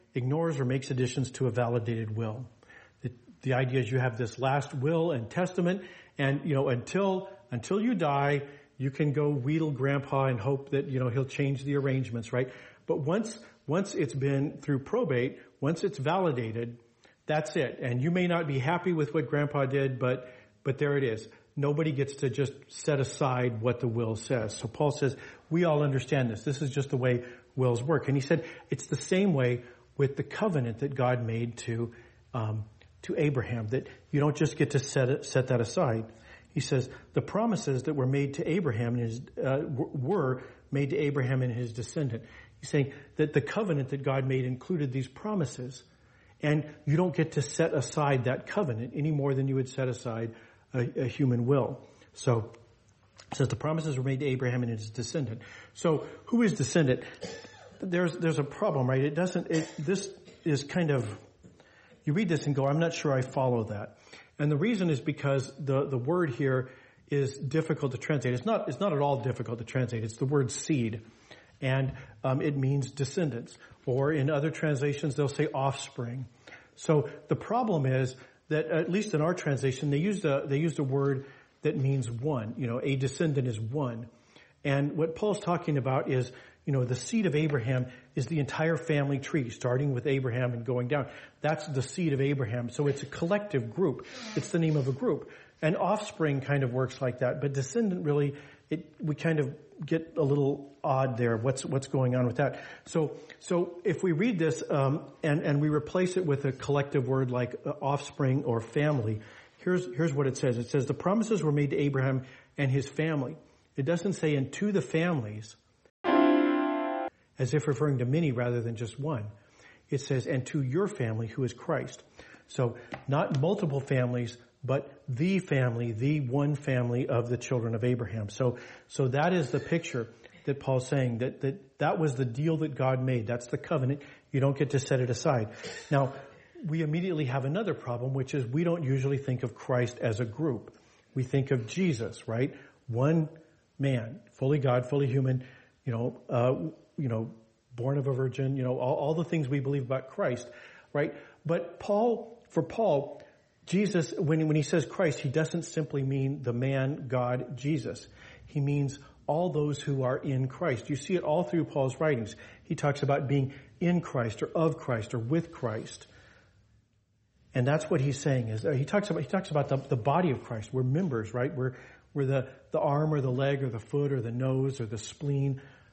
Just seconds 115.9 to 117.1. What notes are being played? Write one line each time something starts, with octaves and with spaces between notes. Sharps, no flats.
C4 D4 E4 F4 G4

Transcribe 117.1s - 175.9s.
as if referring to many rather than just one. It says and to your family who is Christ. So not multiple families, but the family, the one family of the children of Abraham. So, so that is the picture that Paul's saying that, that that was the deal that God made. That's the covenant. You don't get to set it aside. Now, we immediately have another problem, which is we don't usually think of Christ as a group. We think of Jesus, right? One man, fully God, fully human, you know, uh, you know, born of a virgin, you know, all, all the things we believe about Christ, right? But Paul, for Paul, Jesus, when, when he says Christ, he doesn't simply mean the man, God, Jesus. He means all those who are in Christ. You see it all through Paul's writings. He talks about being in Christ or of Christ or with Christ. And that's what he's saying is, uh, he talks about, he talks about the, the body of Christ. We're members, right? We're, we're the, the arm or the leg or the foot or the nose or the spleen